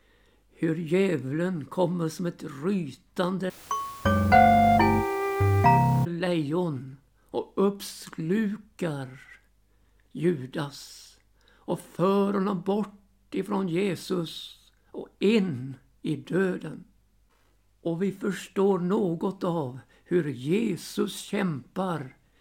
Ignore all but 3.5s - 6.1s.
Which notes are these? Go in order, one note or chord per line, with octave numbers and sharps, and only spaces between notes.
C#6
F#2 G#3 C#5 D6
G1 A3 B4 C5 F5 F#5
E4 G4 G#5
G2
C3 E3 A#3 F5 A#5